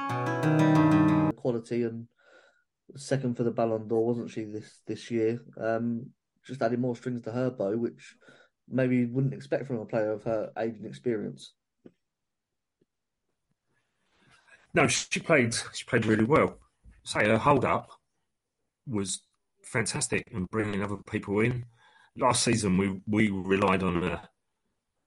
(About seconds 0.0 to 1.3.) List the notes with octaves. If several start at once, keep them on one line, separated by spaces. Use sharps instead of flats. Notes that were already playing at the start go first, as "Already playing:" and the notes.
Already playing: C#4
B2
E4
D#3
G3
G2
G2
G#3